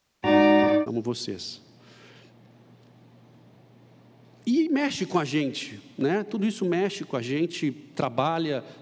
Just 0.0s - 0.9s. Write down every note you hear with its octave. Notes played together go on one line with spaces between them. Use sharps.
G#2 D#4 F#4 D5 A#5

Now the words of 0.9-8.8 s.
amo vocês. E mexe com a gente, né? Tudo isso mexe com a gente, trabalha,